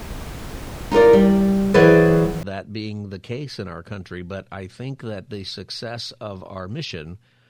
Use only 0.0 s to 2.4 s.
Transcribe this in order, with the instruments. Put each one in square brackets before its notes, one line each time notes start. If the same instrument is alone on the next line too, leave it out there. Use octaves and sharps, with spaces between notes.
[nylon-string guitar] D#4 F4 A#4 D5
G3
E3 F#3 G#4 B4 C5 D5